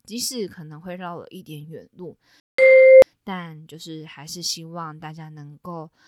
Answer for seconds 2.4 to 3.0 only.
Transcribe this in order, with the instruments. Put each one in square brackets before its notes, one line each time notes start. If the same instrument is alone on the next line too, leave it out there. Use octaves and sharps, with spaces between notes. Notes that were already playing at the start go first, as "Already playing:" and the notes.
[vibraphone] C5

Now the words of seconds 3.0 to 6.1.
但就是还是希望大家能够